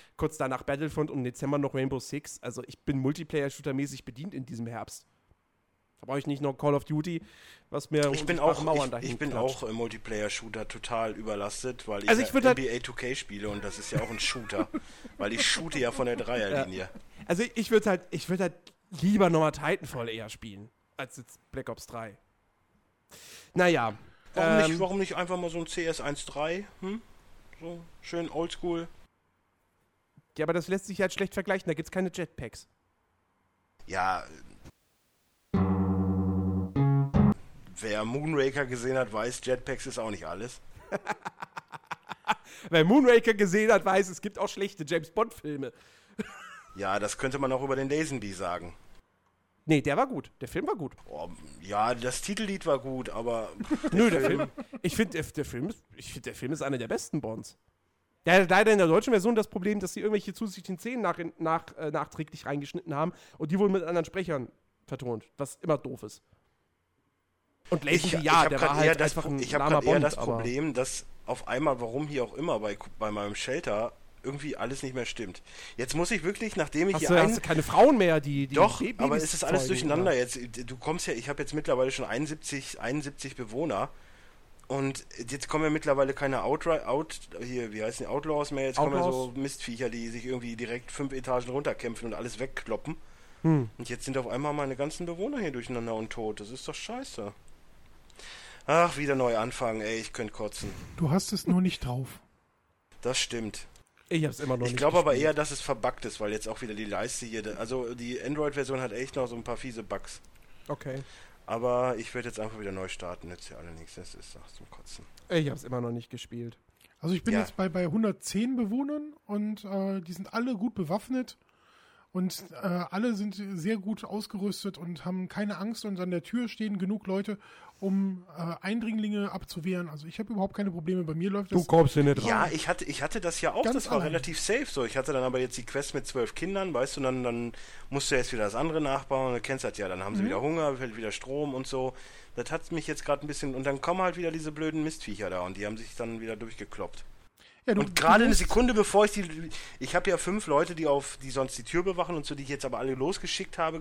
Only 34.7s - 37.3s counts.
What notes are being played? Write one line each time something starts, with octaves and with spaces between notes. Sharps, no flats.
F#2 G3
C#3
F1 C#2 F#2 G#3